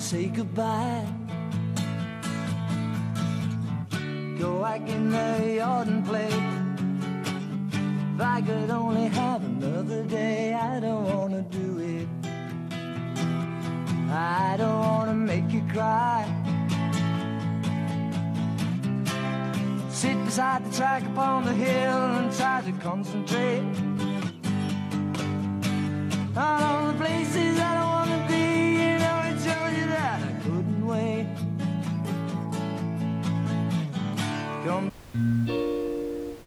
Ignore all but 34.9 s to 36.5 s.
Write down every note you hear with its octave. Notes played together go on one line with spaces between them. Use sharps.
A#2
D4 F4 A#4 C#5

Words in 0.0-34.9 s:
say goodbye go back in the yard and play. If I could only have another day, I don't wanna do it. I don't wanna make you cry. Sit beside the track upon the hill and try to concentrate on all the places I don't come